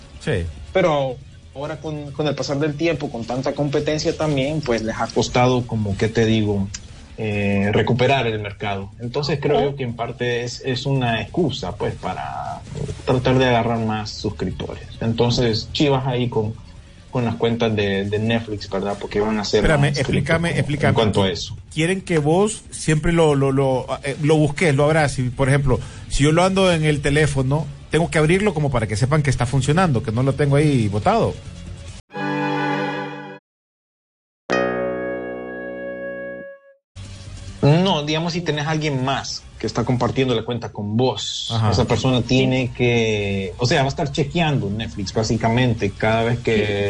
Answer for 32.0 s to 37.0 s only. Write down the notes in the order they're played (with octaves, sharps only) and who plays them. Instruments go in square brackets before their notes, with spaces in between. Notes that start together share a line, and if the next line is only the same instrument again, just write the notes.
[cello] D3 D4 [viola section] G3 B4 G#5
[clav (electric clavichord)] B1 D#5 [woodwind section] C#5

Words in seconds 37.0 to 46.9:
No, digamos si tenés a alguien más que está compartiendo la cuenta con vos, Ajá. esa persona tiene que, o sea, va a estar chequeando Netflix básicamente cada vez que...